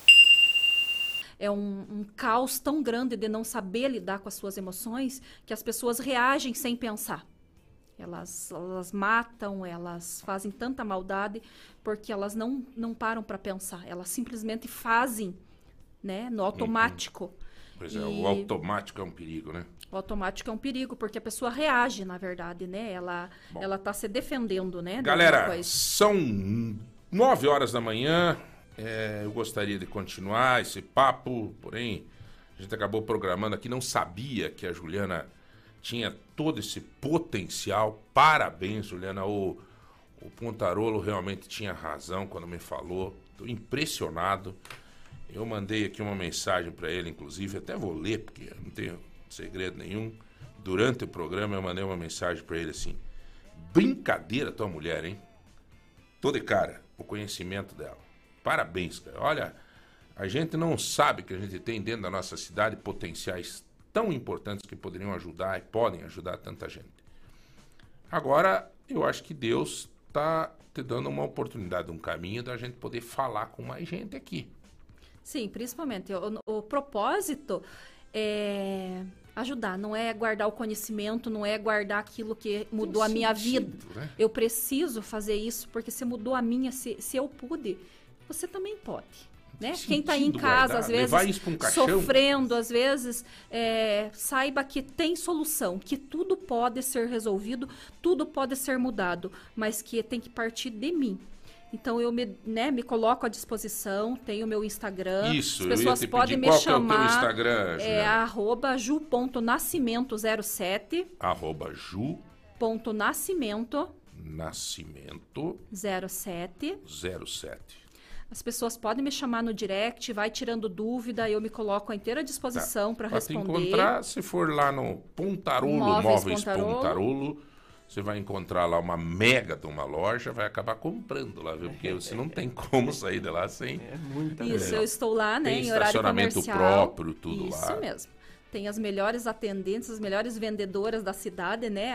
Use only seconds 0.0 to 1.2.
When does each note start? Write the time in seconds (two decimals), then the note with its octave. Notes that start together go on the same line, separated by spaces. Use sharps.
0.08 F7